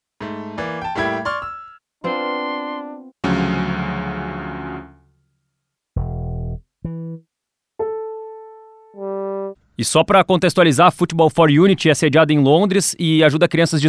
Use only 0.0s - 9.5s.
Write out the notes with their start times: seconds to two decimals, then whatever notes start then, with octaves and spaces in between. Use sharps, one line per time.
0.21 G#2 A3
0.57 E3 A#3 D5
0.81 G5 A5
0.95 A2 G3 A#3 E4 G5 G#6
1.25 D5 C6 C#6 F6
1.42 E6
2.04 B3 C4 D4 F4 C6
3.24 D2 C#3 F3 F#3 C#4 F4
5.96 E1
6.85 E3
7.79 A4
8.97 G3